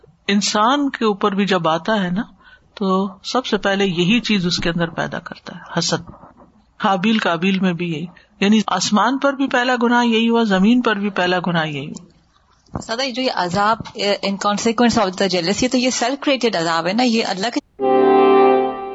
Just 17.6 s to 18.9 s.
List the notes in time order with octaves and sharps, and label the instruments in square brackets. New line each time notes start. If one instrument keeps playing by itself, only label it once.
[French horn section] D2 C4 G4